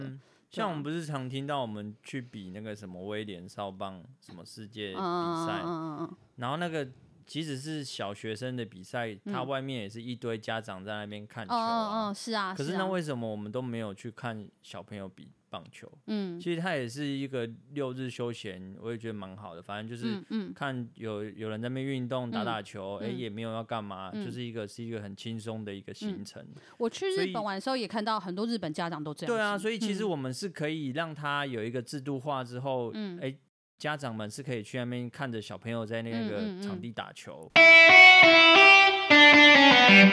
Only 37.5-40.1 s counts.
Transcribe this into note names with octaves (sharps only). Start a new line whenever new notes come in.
E4
F#4
E4
G4
D4
D4
C#4
B3
G3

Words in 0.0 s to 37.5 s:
嗯、像我们不是常听到我们去比那个什么威廉少棒什么世界比赛，然后那个即使是小学生的比赛，他外面也是一堆家长在那边看球嗯嗯、是啊。可是那为什么我们都没有去看小朋友比？棒球，嗯，其实它也是一个六日休闲，我也觉得蛮好的。反正就是看有有人在那边运动打打球，哎、嗯，也没有要干嘛，嗯、就是一个是一个很轻松的一个行程。我去日本玩的时候也看到很多日本家长都这样。对啊，所以其实我们是可以让他有一个制度化之后，嗯，哎，家长们是可以去那边看着小朋友在那个场地打球。